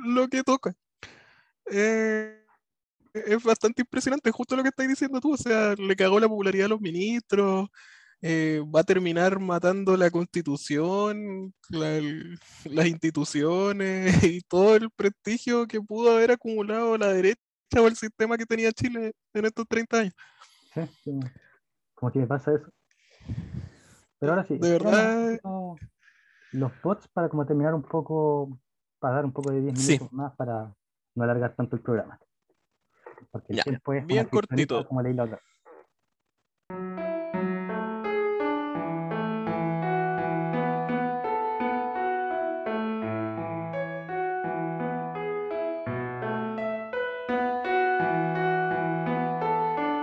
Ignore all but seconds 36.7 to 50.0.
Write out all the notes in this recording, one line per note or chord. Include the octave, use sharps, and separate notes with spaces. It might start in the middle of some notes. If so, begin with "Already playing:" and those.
Already playing: F#3
E4
F#3
A3
G#4
D4
E3
A3
E3
F#4
E3
B3
B3
A4
B3
F#4
E4
A3
A2
E3
C#5
F#4
E3
B3
G#4
E4
B2
A3
E5
B4
B3
F#4
E3
F#4
E3
B3
A4
D4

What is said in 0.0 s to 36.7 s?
lo que toca. Eh, es bastante impresionante, justo lo que estás diciendo tú, o sea, le cagó la popularidad a los ministros, eh, va a terminar matando la constitución, la- el- las instituciones y todo el prestigio que pudo haber acumulado la derecha o el sistema que tenía Chile en estos 30 años. Sí, sí, como que me pasa eso. Pero ahora sí, De verdad. los bots para como terminar un poco, para dar un poco de 10 Sí. minutos más para no alargar tanto el programa. Porque el Ya, tiempo es bien cortito. como leí la otra.